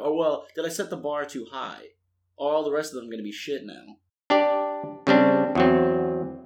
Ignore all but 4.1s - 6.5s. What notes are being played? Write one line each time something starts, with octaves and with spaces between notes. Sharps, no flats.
D4 G4 D5
C#3 G3 C4 D4
E2 F#3 C4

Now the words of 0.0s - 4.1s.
Oh well, did I set the bar too high? Are all the rest of them going to be shit now?